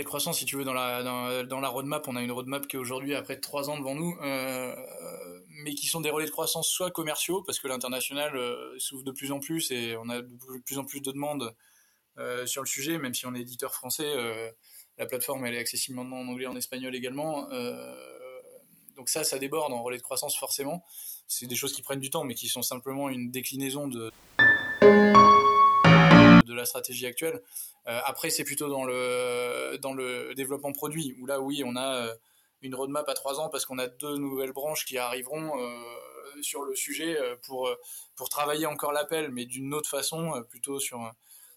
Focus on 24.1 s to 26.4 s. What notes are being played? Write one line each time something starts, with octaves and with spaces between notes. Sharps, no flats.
A6
G#3
C#6
A1
A#1